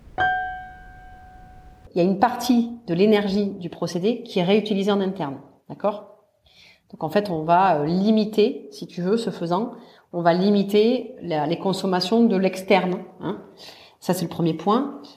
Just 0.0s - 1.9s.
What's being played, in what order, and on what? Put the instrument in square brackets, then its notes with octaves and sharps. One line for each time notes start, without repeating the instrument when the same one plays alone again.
[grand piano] F#5 G6